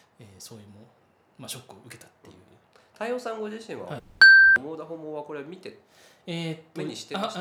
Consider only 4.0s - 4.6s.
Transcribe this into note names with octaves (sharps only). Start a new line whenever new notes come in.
G6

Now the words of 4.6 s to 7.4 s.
ホモーダホモーはこれ見てえーっと目にしてました？